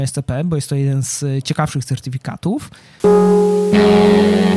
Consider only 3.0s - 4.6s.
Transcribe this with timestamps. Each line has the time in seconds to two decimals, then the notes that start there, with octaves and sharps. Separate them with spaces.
3.04 F#3 G#4
3.73 F#2 G#3 G#4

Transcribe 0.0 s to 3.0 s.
OSCP, bo jest to jeden z ciekawszych certyfikatów